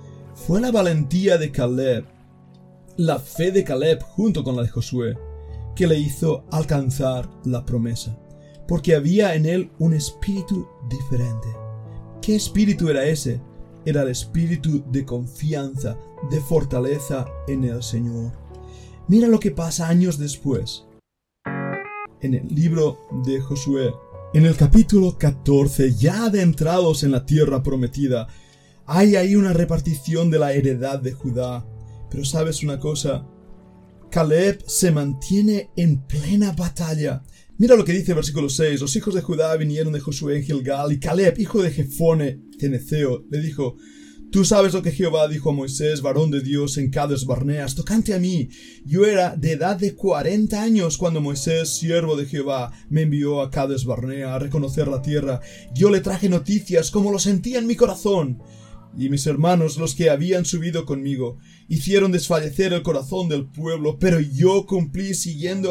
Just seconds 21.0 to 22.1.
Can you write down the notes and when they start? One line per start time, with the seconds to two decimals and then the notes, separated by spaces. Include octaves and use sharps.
21.46 C#3 F#3 A#3 C#4
21.73 G4
21.85 G#4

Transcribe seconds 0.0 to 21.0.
Fue la valentía de Caleb, la fe de Caleb junto con la de Josué, que le hizo alcanzar la promesa, porque había en él un espíritu diferente. ¿Qué espíritu era ese? Era el espíritu de confianza, de fortaleza en el Señor. Mira lo que pasa años después,